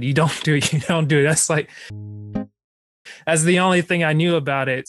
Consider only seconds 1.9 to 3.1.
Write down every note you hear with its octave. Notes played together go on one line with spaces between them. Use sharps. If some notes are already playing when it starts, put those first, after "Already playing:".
Already playing: G#2
G#3 C4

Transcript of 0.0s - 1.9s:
You don't do it. You don't do it. That's like